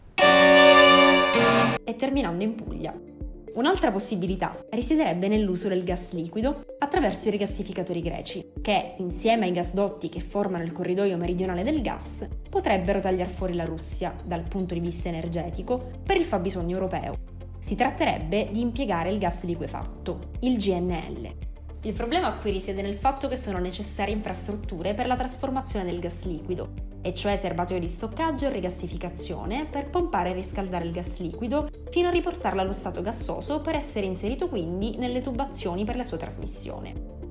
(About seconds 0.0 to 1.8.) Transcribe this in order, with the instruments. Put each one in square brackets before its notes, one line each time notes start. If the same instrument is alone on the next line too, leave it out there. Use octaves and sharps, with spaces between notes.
[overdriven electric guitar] C#4 F#4 [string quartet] D5
[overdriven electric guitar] C3 A#3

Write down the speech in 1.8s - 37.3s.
e terminando in Puglia. Un'altra possibilità risiederebbe nell'uso del gas liquido attraverso i rigassificatori greci, che, insieme ai gasdotti che formano il corridoio meridionale del gas, potrebbero tagliare fuori la Russia, dal punto di vista energetico, per il fabbisogno europeo. Si tratterebbe di impiegare il gas liquefatto, il GNL, il problema qui risiede nel fatto che sono necessarie infrastrutture per la trasformazione del gas liquido, e cioè serbatoio di stoccaggio e rigassificazione per pompare e riscaldare il gas liquido fino a riportarlo allo stato gassoso per essere inserito quindi nelle tubazioni per la sua trasmissione.